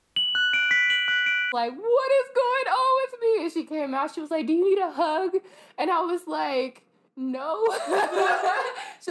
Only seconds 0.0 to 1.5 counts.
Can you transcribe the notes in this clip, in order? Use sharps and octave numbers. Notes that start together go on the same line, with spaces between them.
F#7
F#6
D7
B6
F#7
F#6
D7